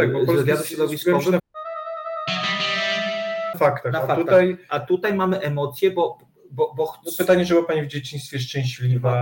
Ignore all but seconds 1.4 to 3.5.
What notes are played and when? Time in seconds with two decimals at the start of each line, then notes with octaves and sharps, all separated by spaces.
1.55 D#5
1.64 E5
1.75 D#5
1.85 E5
1.96 D#5
2.05 E5
2.16 D#5
2.26 F#3 E5
2.36 D#5
2.44 G3
2.60 G3
2.76 E5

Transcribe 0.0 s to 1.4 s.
tak, bo z wywiadu środowiskowym. na